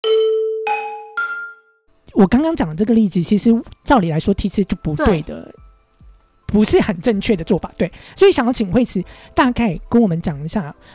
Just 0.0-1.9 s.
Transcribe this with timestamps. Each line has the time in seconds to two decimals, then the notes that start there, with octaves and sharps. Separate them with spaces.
0.04 A4
0.67 G#5
1.17 F6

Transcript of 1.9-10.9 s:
我刚刚讲的这个例子，其实照理来说，其实就不对的，不是很正确的做法。对，所以想要请惠慈大概跟我们讲一下，